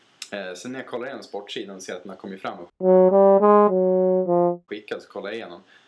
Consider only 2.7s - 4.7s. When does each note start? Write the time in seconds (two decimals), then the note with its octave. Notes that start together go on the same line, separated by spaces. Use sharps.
2.83 F#3
3.11 G3
3.40 G#3
3.69 F#3
4.27 F3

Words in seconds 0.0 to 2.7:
Eh, sen när jag kollar igenom sportsidan och ser att den har kommit fram och